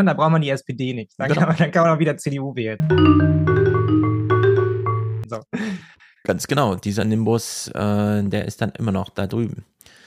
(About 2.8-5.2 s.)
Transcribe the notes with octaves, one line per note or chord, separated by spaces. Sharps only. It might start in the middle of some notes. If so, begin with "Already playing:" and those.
Already playing: D#3
F#2 F#4
D#4
D4
D#3
A2 F#4
G4
F#4
A2
D#4
A2
A2 F#4
G4
A2 F#4
A2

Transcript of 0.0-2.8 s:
Da braucht man die SPD nicht. Dann, genau. kann, man, dann kann man auch wieder CDU wählen.